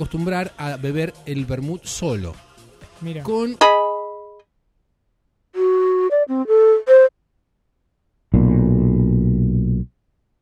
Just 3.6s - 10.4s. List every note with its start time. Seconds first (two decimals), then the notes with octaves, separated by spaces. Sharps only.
3.61 G#4 D#5 B5
5.55 F#4
6.11 D5
6.28 C4
6.47 A4
6.88 C5
8.34 B1 A#2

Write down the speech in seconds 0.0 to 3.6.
acostumbrar a beber el vermut solo Mira. con